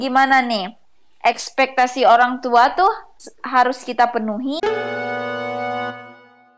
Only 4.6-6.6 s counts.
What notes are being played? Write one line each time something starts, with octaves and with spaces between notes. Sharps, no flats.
A#2 B3 G#4 A4 F#5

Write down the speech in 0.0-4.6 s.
gimana nih ekspektasi orang tua tuh harus kita penuhi